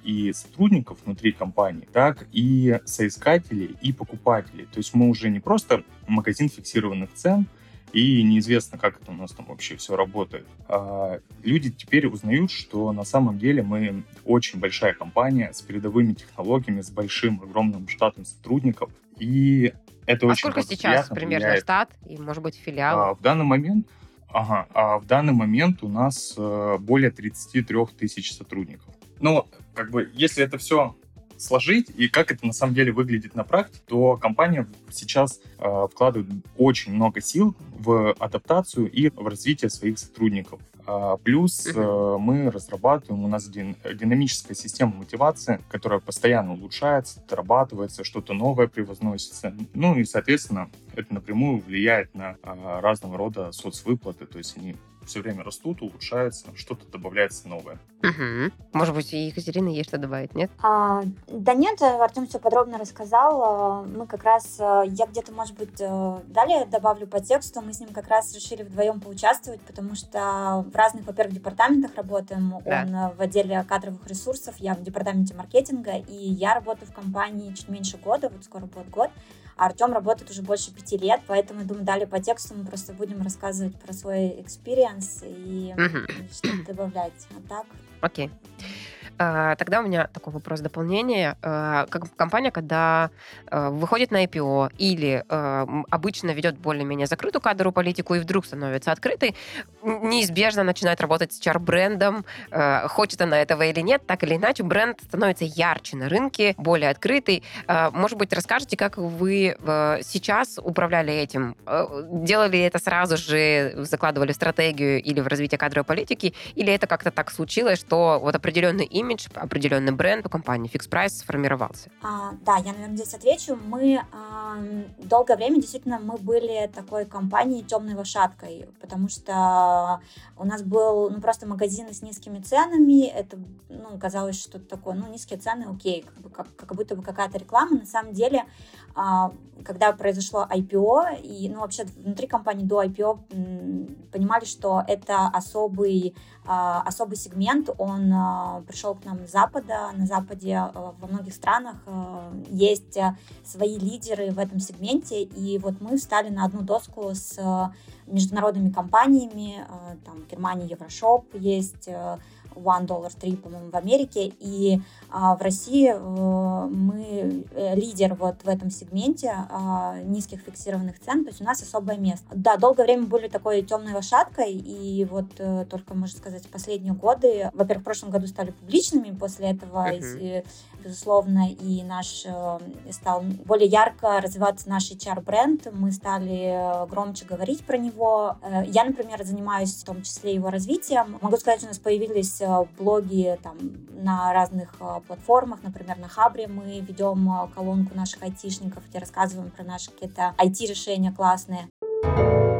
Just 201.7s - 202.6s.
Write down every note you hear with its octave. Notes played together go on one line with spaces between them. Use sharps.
A4
F#1 E2
A2 F#4 A4 D5 F5